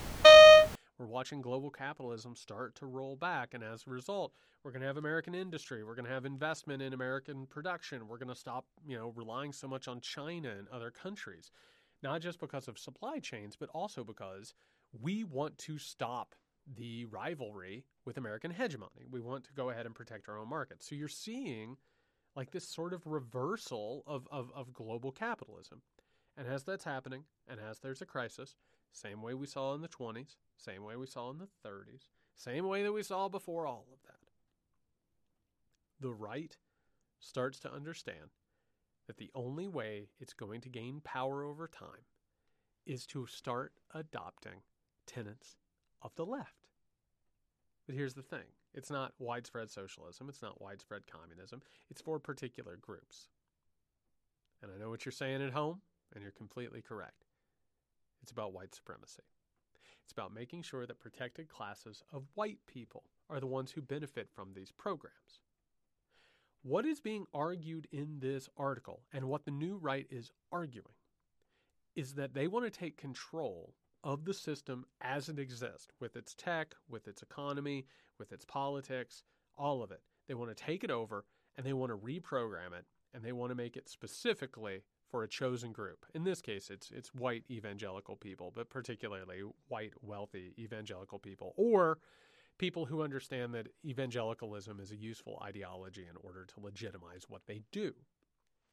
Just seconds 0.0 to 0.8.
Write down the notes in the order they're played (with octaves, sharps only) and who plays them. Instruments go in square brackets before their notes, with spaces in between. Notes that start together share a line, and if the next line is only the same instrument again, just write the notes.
[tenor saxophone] D#5